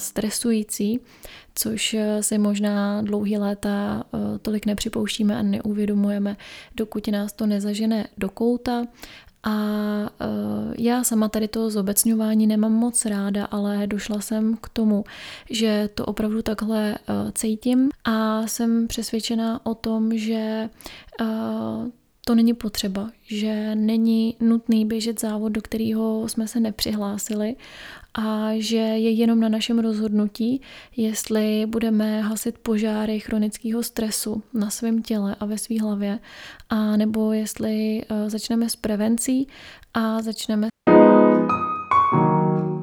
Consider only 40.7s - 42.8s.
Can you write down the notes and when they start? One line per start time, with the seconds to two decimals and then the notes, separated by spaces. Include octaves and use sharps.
40.87 F3 G#3 B3 D#4
41.49 D#6
41.91 C#6
42.12 D#3 F#3 A#3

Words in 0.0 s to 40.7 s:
stresující, což si možná dlouhý léta tolik nepřipouštíme a neuvědomujeme, dokud nás to nezažene do kouta a uh, já sama tady to zobecňování nemám moc ráda, ale došla jsem k tomu, že to opravdu takhle uh, cítím. A jsem přesvědčená o tom, že uh, to není potřeba, že není nutný běžet závod, do kterého jsme se nepřihlásili a že je jenom na našem rozhodnutí, jestli budeme hasit požáry chronického stresu na svém těle a ve své hlavě, a nebo jestli eh, začneme s prevencí a začneme